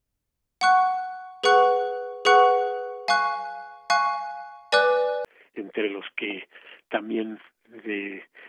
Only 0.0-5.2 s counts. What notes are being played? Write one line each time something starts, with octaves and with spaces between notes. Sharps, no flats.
F#5 C#6 F#6
G#4 B4 F#5 C#6 F#6
G#4 B4 F#5 C#6 F#6
F5 G#5 C#6 F#6
F5 G#5 C#6 F#6
B4 D5 G#5 D6 F#6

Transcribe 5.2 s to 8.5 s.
entre los que también de,